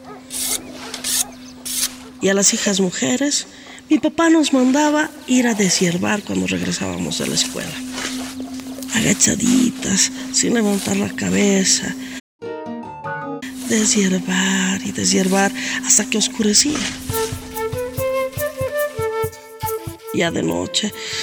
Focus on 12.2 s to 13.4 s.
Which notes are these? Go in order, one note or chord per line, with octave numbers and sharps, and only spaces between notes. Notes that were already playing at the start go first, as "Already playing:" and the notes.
D#4 F#4 A4 A#4
A#3
D2 A5
D3 D#3 C#5 A5 D#6 F#6
D#3 B3 C#4 D#6